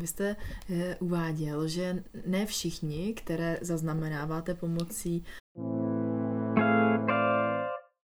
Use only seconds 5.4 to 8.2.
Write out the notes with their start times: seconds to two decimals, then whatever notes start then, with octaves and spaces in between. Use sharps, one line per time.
5.58 A2 E3 C4
6.57 A3 G#4 F5
7.08 C5 D5 F5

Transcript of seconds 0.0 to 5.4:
Vy jste e, uváděl, že ne všichni, které zaznamenáváte pomocí